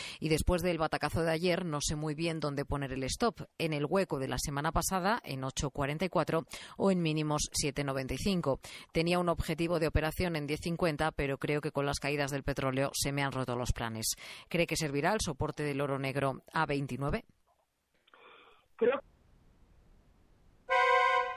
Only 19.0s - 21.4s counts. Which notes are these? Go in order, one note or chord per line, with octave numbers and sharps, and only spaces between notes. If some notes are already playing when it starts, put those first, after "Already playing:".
B4 C5 F#5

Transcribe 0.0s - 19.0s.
y después del batacazo de ayer no sé muy bien dónde poner el stop. En el hueco de la semana pasada en 8.44 o en mínimos 7.95. Tenía un objetivo de operación en 10.50, pero creo que con las caídas del petróleo se me han roto los planes. ¿Cree que servirá el soporte del oro negro a 29? Creo